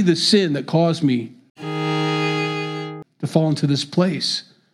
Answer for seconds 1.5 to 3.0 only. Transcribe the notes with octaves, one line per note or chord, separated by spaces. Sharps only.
D#3 G#4